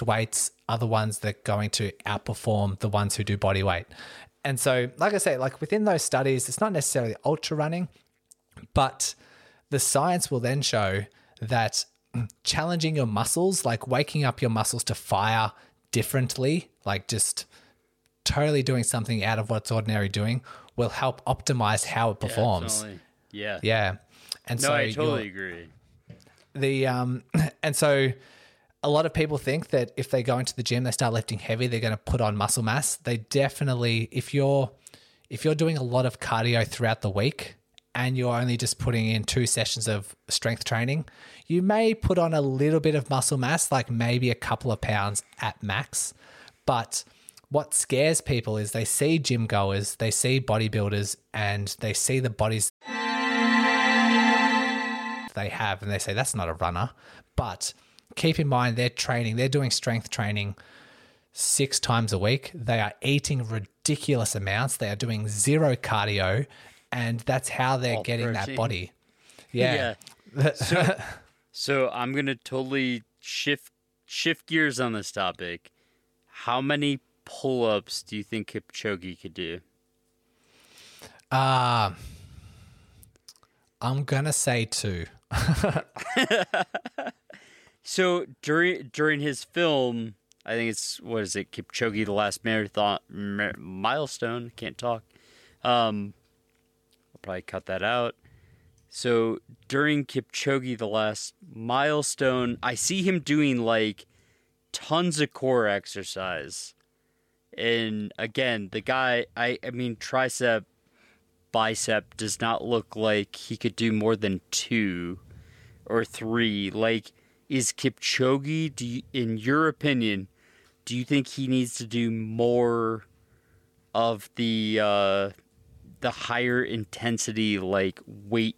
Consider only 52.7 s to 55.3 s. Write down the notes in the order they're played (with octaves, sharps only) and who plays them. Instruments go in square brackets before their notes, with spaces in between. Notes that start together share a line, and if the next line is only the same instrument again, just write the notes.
[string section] A#3 C4 A5 B6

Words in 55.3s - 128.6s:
they have, and they say, that's not a runner. But keep in mind, they're training, they're doing strength training six times a week. They are eating ridiculous amounts, they are doing zero cardio, and that's how they're All getting that protein. body. Yeah. so, so I'm gonna totally shift shift gears on this topic. How many pull-ups do you think Kipchoge could do? Uh, I'm going to say two. So during during his film, I think it's what is it? Kipchoge, the last marathon ma- milestone. Can't talk. Um, I'll probably cut that out. So during Kipchoge, the last milestone, I see him doing like tons of core exercise. And again, the guy, I, I mean, tricep, bicep does not look like he could do more than two or three. Like, is Kipchoge, do you, in your opinion, do you think he needs to do more of the uh, the higher intensity like weight